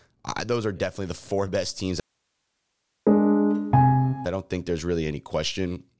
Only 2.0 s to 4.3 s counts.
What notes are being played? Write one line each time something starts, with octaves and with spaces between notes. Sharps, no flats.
G#3 D4
C3 G#5